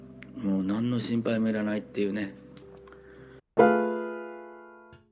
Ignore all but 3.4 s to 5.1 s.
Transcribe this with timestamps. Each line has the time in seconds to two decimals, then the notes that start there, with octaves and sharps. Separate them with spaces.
3.57 A3 F4 G#4 B4 F5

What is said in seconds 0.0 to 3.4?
もう何の心配もいらないっていうね